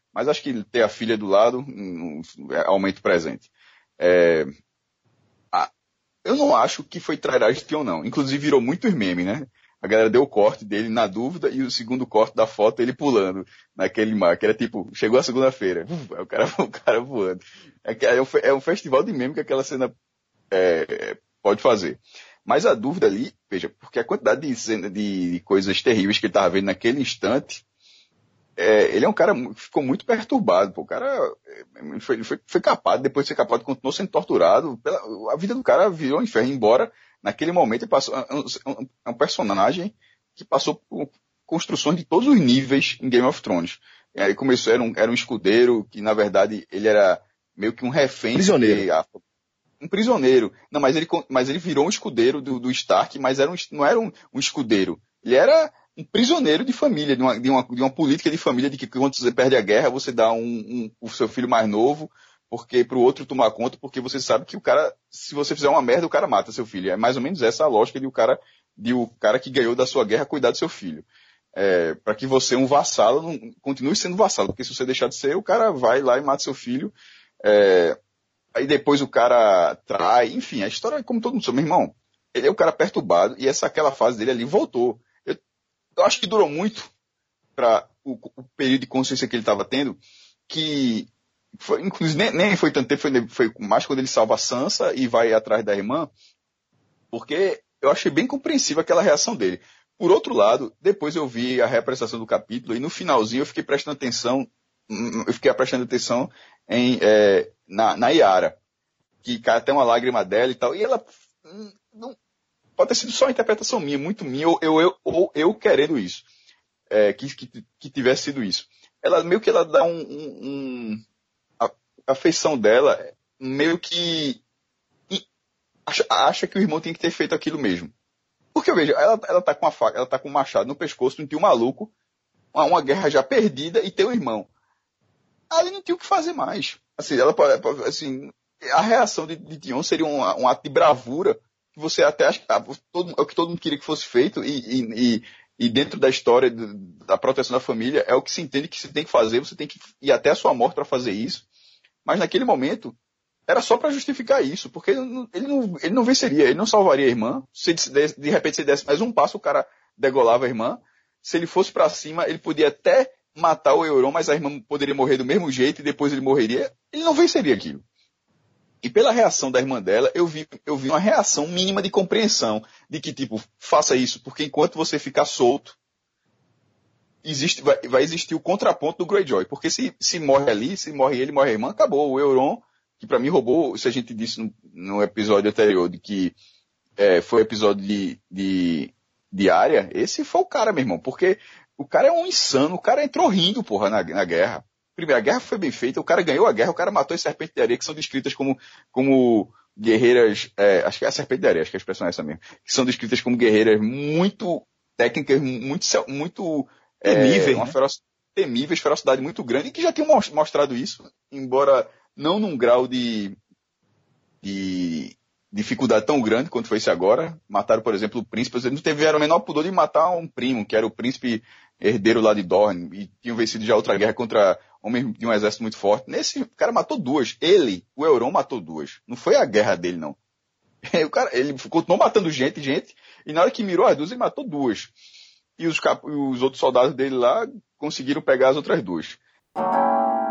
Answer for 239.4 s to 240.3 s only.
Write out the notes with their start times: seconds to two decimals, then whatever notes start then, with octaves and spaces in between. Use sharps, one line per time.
239.56 D#3 F#3 A3 A#3
239.72 C#4 E4 G5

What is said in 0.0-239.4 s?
Mas acho que ter a filha do lado um, é aumento presente. É, eu não acho que foi trairagem Tion, não. Inclusive virou muito meme, né? A galera deu o corte dele na dúvida e o segundo corte da foto ele pulando naquele mar, que era tipo, chegou a segunda-feira, o cara, o cara voando. É, é, um, é um festival de meme que aquela cena é, pode fazer. Mas a dúvida ali, veja, porque a quantidade de, de, de coisas terríveis que ele estava vendo naquele instante, é, ele é um cara que ficou muito perturbado. Pô. O cara é, foi, foi, foi capado, depois de ser capado, continuou sendo torturado. Pela, a vida do cara virou um inferno, embora naquele momento ele passou, é um, é um personagem que passou por construções de todos os níveis em Game of Thrones. E aí começou, era um, era um escudeiro que na verdade ele era meio que um refém. Prisioneiro. um prisioneiro. Não, mas ele, mas ele virou um escudeiro do, do Stark, mas era um, não era um, um escudeiro. Ele era um prisioneiro de família, de uma, de uma, de uma política de família de que quando você perde a guerra, você dá um, um, o seu filho mais novo, porque para o outro tomar conta, porque você sabe que o cara, se você fizer uma merda, o cara mata seu filho. É mais ou menos essa a lógica de o cara, de o cara que ganhou da sua guerra cuidar do seu filho. É, para que você, um vassalo, não, continue sendo vassalo, porque se você deixar de ser, o cara vai lá e mata seu filho. É, aí depois o cara trai, enfim, a história é como todo mundo sabe, meu irmão. Ele é o cara perturbado e essa aquela fase dele ali voltou eu acho que durou muito para o, o, período de consciência que ele estava tendo, que foi, inclusive nem, nem, foi tanto tempo, foi, foi mais quando ele salva a Sansa e vai atrás da irmã, porque eu achei bem compreensível aquela reação dele. Por outro lado, depois eu vi a reapresentação do capítulo e no finalzinho eu fiquei prestando atenção, eu fiquei prestando atenção em, é, na, na Yara, que cai até uma lágrima dela e tal, e ela hum, não, pode ter sido só uma interpretação minha, muito minha, ou eu, eu, eu querendo isso. É, que, que, que, tivesse sido isso. Ela meio que ela dá um, um, um a, feição dela meio que acha, acha, que o irmão tem que ter feito aquilo mesmo. Porque veja, ela, ela tá com a faca, ela tá com um machado no pescoço, não tinha um maluco, uma, uma, guerra já perdida e tem um irmão. Ali não tinha o que fazer mais. Assim, ela assim, a reação de, de Dion seria um, um ato de bravura que você até acha ah, todo, é o que todo mundo queria que fosse feito e, e, e dentro da história da proteção da família é o que se entende que você tem que fazer, você tem que ir até a sua morte para fazer isso. Mas naquele momento era só para justificar isso, porque ele não, ele não, ele não venceria, ele não salvaria a irmã. Se de, de repente se desse mais um passo, o cara degolava a irmã. Se ele fosse para cima, ele podia até matar o Euron, mas a irmã poderia morrer do mesmo jeito e depois ele morreria. Ele não venceria aquilo. E pela reação da irmã dela, eu vi, eu vi uma reação mínima de compreensão de que, tipo, faça isso, porque enquanto você ficar solto, existe, vai, vai existir o contraponto do Greyjoy. Porque se, se morre ali, se morre ele, morre a irmã, acabou. O Euron, que para mim roubou, se a gente disse no, no episódio anterior, de que é, foi episódio de, de, de área, esse foi o cara, meu irmão. Porque o cara é um insano, o cara entrou rindo, porra, na, na guerra. Primeira guerra foi bem feita, o cara ganhou a guerra, o cara matou as serpentes de areia, que são descritas como, como guerreiras, é, acho que é a serpente de areia, acho que a expressão é essa mesmo, que são descritas como guerreiras muito técnicas, muito, muito, é, temíveis, uma né? feroz, temíveis, ferocidade muito grande, e que já tinham mostrado isso, embora não num grau de, de dificuldade tão grande quanto foi esse agora. Mataram, por exemplo, o príncipe, eles não tiveram o menor pudor de matar um primo, que era o príncipe herdeiro lá de Dorne, e tinham vencido já outra guerra contra homens de um exército muito forte. Nesse, o cara matou duas. Ele, o Euron, matou duas. Não foi a guerra dele, não. O cara, ele continuou matando gente, gente, e na hora que mirou as duas, ele matou duas. E os, os outros soldados dele lá conseguiram pegar as outras duas.